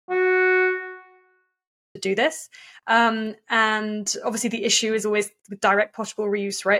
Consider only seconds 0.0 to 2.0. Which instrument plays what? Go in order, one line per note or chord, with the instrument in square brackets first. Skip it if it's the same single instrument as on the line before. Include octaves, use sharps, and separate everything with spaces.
[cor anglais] F#4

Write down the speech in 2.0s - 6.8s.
do this. Um, and obviously, the issue is always with direct potable reuse, right?